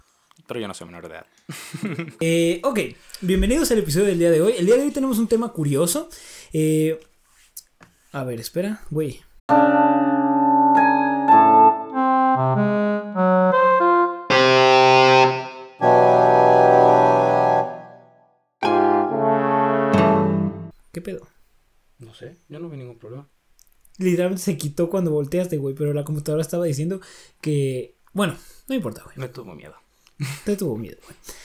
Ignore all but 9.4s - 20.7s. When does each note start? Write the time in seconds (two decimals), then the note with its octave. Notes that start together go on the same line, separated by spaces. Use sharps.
9.49 C#3 D4
10.75 G#5 A#5
11.28 A2 A5
11.93 C4
12.37 C3
12.55 G#3
13.15 F#3
13.52 C5
13.80 F4
14.31 G4 C5
15.81 B2 E3 F#3 D4 G4 G#5
18.63 G#2 F4 G4 G5 G#5
19.11 C#3 A3
19.93 G2 E3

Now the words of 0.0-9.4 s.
Pero yo no soy menor de edad. Eh, ok, bienvenidos al episodio del día de hoy. El día de hoy tenemos un tema curioso. Eh, a ver, espera, güey,